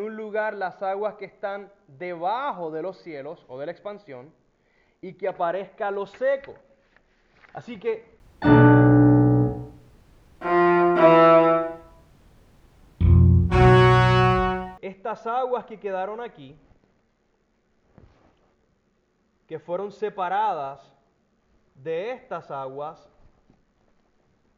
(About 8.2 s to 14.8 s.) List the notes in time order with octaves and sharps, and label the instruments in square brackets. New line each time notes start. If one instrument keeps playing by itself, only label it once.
[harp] B1 A#3 D4 F#5 A5
[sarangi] F3
E3
[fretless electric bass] B1 F2
[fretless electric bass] F#1 B1 [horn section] F#3 F#4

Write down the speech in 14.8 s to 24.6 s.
estas aguas que quedaron aquí, que fueron separadas de estas aguas,